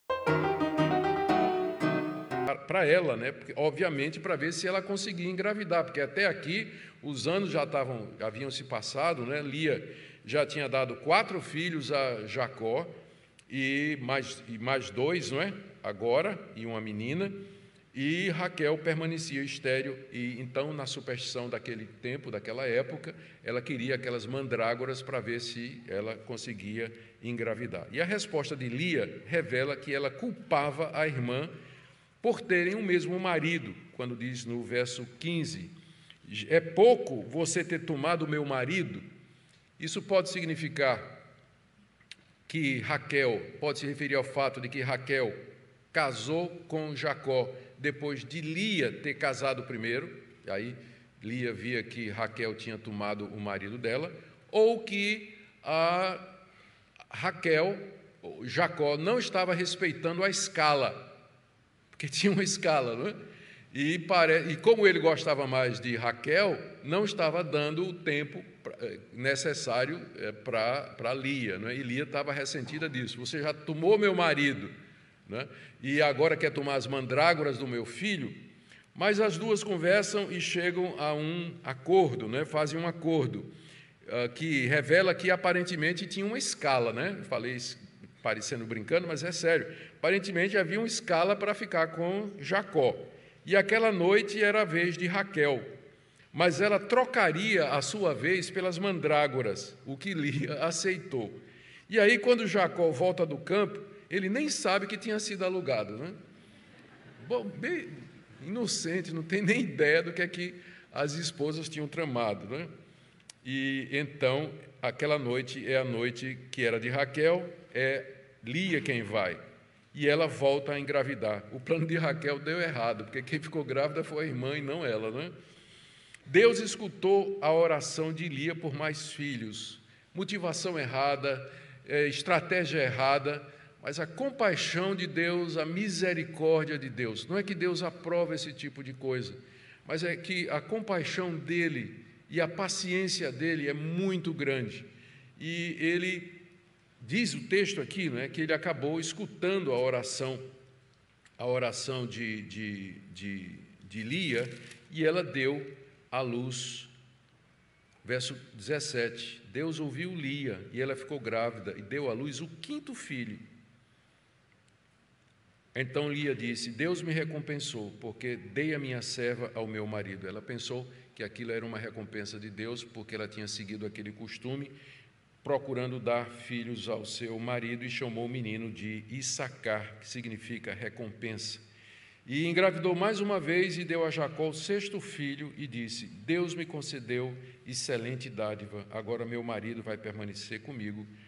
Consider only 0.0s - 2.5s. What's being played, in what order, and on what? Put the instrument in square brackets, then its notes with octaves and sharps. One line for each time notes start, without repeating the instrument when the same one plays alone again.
[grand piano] C5
[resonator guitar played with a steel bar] F#2 D#3 F#3 [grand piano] A#4
[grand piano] G4
D#4
[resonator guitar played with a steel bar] D#3 F#3 C4 [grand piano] D#4
[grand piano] F#4
G4
G4
[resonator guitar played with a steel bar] A2 F#3 A3 D#4 [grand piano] F#4
[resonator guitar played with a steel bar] C3 D#3 F#3 A3 D#4
[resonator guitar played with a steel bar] C3 [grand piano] F#4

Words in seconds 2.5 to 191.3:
para ela, né? Porque, obviamente para ver se ela conseguia engravidar, porque até aqui os anos já estavam haviam se passado, né? Lia já tinha dado quatro filhos a Jacó e mais e mais dois, não é? Agora e uma menina. E Raquel permanecia estéril, e então, na superstição daquele tempo, daquela época, ela queria aquelas mandrágoras para ver se ela conseguia engravidar. E a resposta de Lia revela que ela culpava a irmã por terem o mesmo marido, quando diz no verso 15: é pouco você ter tomado meu marido? Isso pode significar que Raquel, pode se referir ao fato de que Raquel casou com Jacó depois de Lia ter casado primeiro, e aí Lia via que Raquel tinha tomado o marido dela, ou que a Raquel, Jacó, não estava respeitando a escala, porque tinha uma escala, não é? E, pare... e como ele gostava mais de Raquel, não estava dando o tempo eh, necessário eh, para Lia. Não é? E Lia estava ressentida disso. Você já tomou meu marido né? e agora quer tomar as mandrágoras do meu filho? Mas as duas conversam e chegam a um acordo, né? fazem um acordo, uh, que revela que aparentemente tinha uma escala. Né? Eu falei parecendo brincando, mas é sério. Aparentemente havia uma escala para ficar com Jacó. E aquela noite era a vez de Raquel, mas ela trocaria a sua vez pelas mandrágoras, o que Lia aceitou. E aí, quando Jacó volta do campo, ele nem sabe que tinha sido alugado. Né? Bom, bem inocente, não tem nem ideia do que é que as esposas tinham tramado. Né? E então, aquela noite é a noite que era de Raquel, é Lia quem vai e ela volta a engravidar. O plano de Raquel deu errado, porque quem ficou grávida foi a irmã e não ela, né? Deus escutou a oração de Lia por mais filhos. Motivação errada, é, estratégia errada, mas a compaixão de Deus, a misericórdia de Deus. Não é que Deus aprova esse tipo de coisa, mas é que a compaixão dele e a paciência dele é muito grande. E ele Diz o texto aqui né, que ele acabou escutando a oração, a oração de, de, de, de Lia, e ela deu à luz. Verso 17: Deus ouviu Lia e ela ficou grávida e deu à luz o quinto filho. Então Lia disse: Deus me recompensou, porque dei a minha serva ao meu marido. Ela pensou que aquilo era uma recompensa de Deus, porque ela tinha seguido aquele costume procurando dar filhos ao seu marido, e chamou o menino de Issacar, que significa recompensa. E engravidou mais uma vez e deu a Jacó o sexto filho e disse: Deus me concedeu excelente dádiva, agora meu marido vai permanecer comigo,